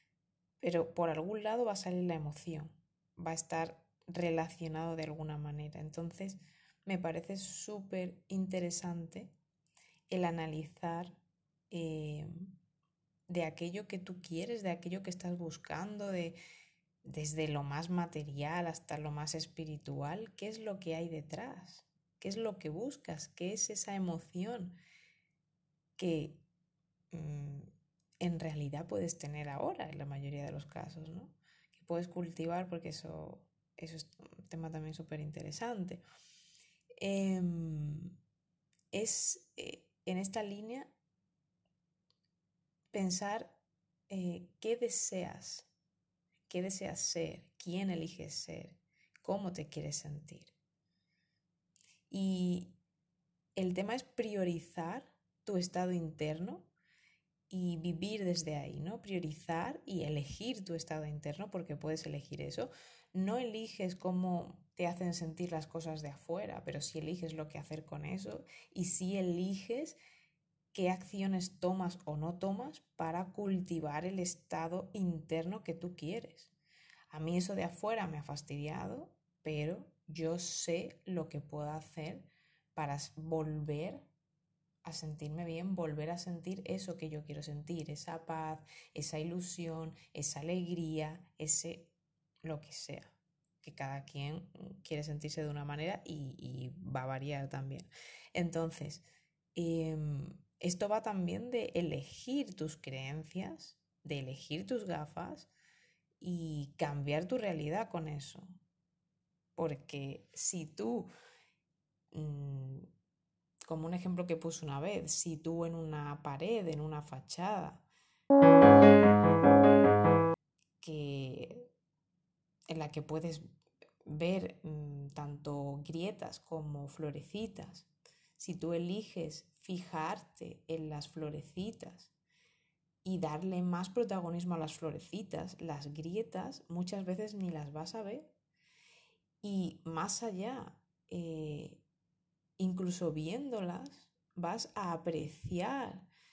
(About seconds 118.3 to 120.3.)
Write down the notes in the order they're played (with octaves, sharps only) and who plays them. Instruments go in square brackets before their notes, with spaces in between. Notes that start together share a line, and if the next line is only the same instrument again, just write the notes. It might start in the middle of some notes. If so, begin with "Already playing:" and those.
Already playing: [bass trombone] C#4
[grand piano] E3
G#2
G#3
G#2
E3
[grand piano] G#2 [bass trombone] C#4
[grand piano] G#3
G#2
E3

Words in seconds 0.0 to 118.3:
Pero por algún lado va a salir la emoción, va a estar relacionado de alguna manera. Entonces, me parece súper interesante el analizar eh, de aquello que tú quieres, de aquello que estás buscando, de desde lo más material hasta lo más espiritual, qué es lo que hay detrás, qué es lo que buscas, qué es esa emoción que mm, en realidad puedes tener ahora en la mayoría de los casos, ¿no? Que puedes cultivar porque eso, eso es un tema también súper interesante. Em, es eh, en esta línea pensar eh, qué deseas, qué deseas ser, quién eliges ser, cómo te quieres sentir. Y el tema es priorizar tu estado interno y vivir desde ahí, ¿no? Priorizar y elegir tu estado interno porque puedes elegir eso. No eliges cómo te hacen sentir las cosas de afuera, pero sí eliges lo que hacer con eso y sí eliges qué acciones tomas o no tomas para cultivar el estado interno que tú quieres. A mí eso de afuera me ha fastidiado, pero yo sé lo que puedo hacer para volver a sentirme bien, volver a sentir eso que yo quiero sentir, esa paz, esa ilusión, esa alegría, ese lo que sea. Que cada quien quiere sentirse de una manera y, va a variar también. Entonces, em, esto va también de elegir tus creencias, de elegir tus gafas y cambiar tu realidad con eso. porque si tú, mm, como un ejemplo que puse una vez, si tú en una pared, en una fachada,